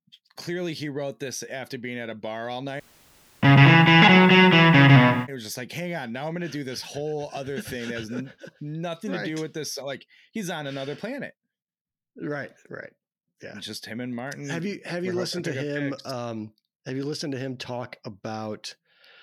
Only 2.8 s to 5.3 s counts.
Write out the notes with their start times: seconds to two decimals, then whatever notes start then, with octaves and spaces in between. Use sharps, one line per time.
3.44 C#3
3.57 C#3
3.65 E3
3.87 E3
4.02 G#3
4.09 F#3
4.30 F#3
4.52 E3
4.74 C#3
4.89 C#3
4.96 B2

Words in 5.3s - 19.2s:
It was just like, hang on, now I'm going to do this whole other thing that has n- nothing to do with this. Like, he's on another planet. Right, right. Yeah. It's just him and Martin. Have you have you listened to hoping to get him? Um, have you listened to him talk about